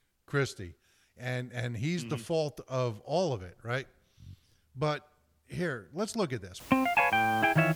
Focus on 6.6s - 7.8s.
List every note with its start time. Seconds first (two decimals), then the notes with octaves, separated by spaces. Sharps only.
6.72 C4
6.85 F5
6.97 B4 C#5 F5 G#5 A5
7.12 A2 G5
7.43 E4 G#4 G5
7.55 D#3 E3 F4 C#5 E5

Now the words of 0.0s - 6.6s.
Christie, and and he's the mm-hmm. fault of all of it, right? But here, let's look at this.